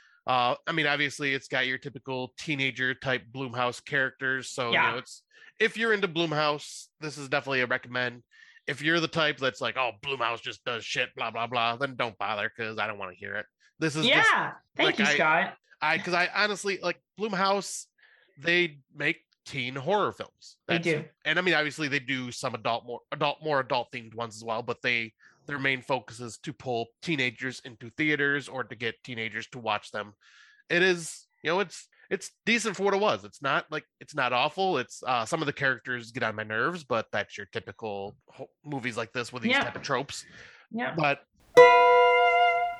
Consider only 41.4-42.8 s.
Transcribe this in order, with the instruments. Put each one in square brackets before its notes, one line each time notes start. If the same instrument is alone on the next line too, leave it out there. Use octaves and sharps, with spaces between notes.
[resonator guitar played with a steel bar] B4 [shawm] F5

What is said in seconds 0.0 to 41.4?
uh, I mean, obviously, it's got your typical teenager type Blumhouse characters. So, Yeah. you know, it's if you're into Blumhouse, this is definitely a recommend. If you're the type that's like, oh, Blumhouse just does shit, blah blah blah, then don't bother because I don't want to hear it. This is Yeah. just Thank like you, I- Scott. I because I honestly like Blumhouse. They make teen horror films. They do. and I mean, obviously, they do some adult, more adult, more adult themed ones as well. But they their main focus is to pull teenagers into theaters or to get teenagers to watch them. It is, you know, it's it's decent for what it was. It's not like it's not awful. It's uh, some of the characters get on my nerves, but that's your typical movies like this with these Yeah. type of tropes. Yeah. But